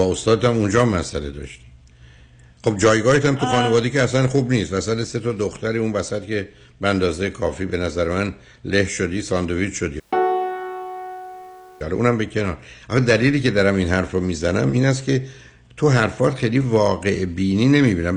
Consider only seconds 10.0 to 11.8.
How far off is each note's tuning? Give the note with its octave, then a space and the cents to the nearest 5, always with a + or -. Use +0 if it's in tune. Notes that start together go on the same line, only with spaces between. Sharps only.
F#4 +0 A4 +10